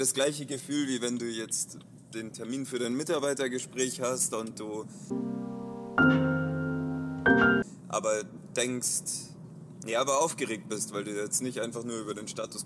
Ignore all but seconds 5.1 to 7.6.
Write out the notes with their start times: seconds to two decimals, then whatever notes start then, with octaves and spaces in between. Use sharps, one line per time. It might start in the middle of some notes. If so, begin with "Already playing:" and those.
Already playing: C3 G3 A#3
5.98 F2 D#3 C4 F6
7.26 C3 G3 A#3 G6
7.41 F6